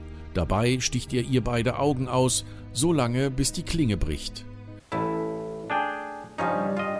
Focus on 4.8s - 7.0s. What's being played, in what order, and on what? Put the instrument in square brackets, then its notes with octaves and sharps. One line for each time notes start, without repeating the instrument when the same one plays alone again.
[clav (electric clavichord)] A1 E4 [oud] A3 C#4
[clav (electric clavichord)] D4 G#4 G5
[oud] G2 C#3 G3 [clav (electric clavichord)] F3 C#4 D#4
[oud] G2 [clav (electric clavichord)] F4 D#5